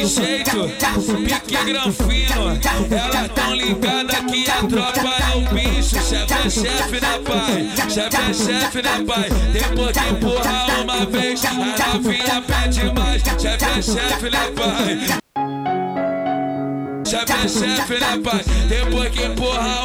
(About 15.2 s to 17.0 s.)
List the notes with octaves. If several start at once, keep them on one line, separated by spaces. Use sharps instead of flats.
C#3 G#5
F#3 F#5
C#4 E5
C#3 F#5
C#3
C#3